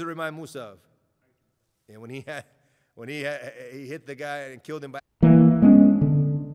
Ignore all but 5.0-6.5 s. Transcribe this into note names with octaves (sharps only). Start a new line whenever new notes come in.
E3 A#3
G#3 B3 C#4 D4
D3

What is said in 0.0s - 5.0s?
it remind Musa of? And when he had when he, he hit the guy and killed him by